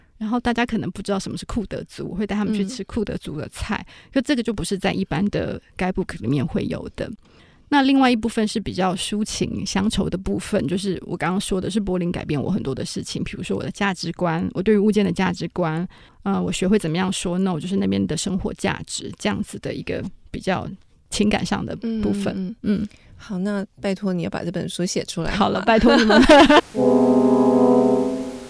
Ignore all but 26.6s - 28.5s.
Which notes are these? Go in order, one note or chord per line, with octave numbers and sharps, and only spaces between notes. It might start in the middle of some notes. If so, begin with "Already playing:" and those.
C3 G#3 B3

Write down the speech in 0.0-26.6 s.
然后大家可能不知道什么是库德族，我会带他们去吃库德族的菜。就这个就不是在一般的 guidebook 里面会有的。那另外一部分是比较抒情乡愁的部分，就是我刚刚说的是柏林改变我很多的事情，比如说我的价值观，我对于物件的价值观，呃，我学会怎么样说 no，就是那边的生活价值这样子的一个比较 情感上的部分。嗯，嗯好，那拜托你要把这本书写出来好。好了，拜托你们，